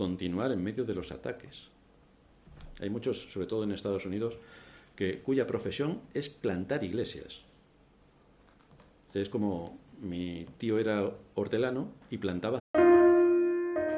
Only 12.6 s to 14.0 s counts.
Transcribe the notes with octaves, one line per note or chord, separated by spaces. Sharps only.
D#4
F4
D#4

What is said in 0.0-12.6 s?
continuar en medio de los ataques. Hay muchos, sobre todo en Estados Unidos, que, cuya profesión es plantar iglesias. Es como mi tío era hortelano y plantaba